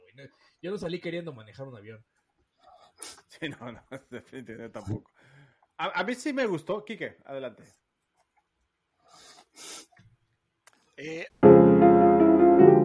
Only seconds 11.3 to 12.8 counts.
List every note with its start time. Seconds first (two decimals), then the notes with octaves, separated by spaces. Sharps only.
11.43 F2 C#3 F3 G#3 G#4
11.81 F4
12.01 F4
12.20 E4
12.39 F4
12.59 D3 F3 G#3 F#4
12.67 G4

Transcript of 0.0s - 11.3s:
güey. No- yo no salí queriendo manejar un avión. Sí, no, no, definitivamente tampoco. A, a mí sí me gustó. Quique, adelante. Eh,